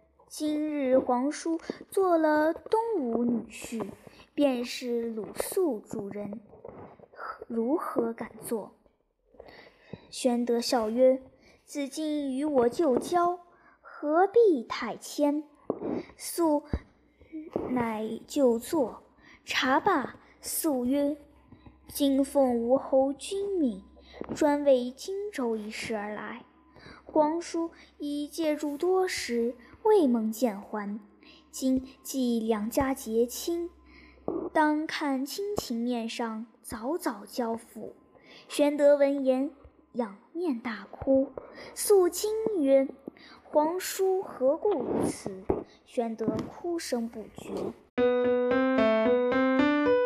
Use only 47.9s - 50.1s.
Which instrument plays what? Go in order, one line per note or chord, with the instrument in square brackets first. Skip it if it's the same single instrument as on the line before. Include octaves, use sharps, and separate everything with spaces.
[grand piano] B3
B3
C4
A3
B3
C4
D4
B4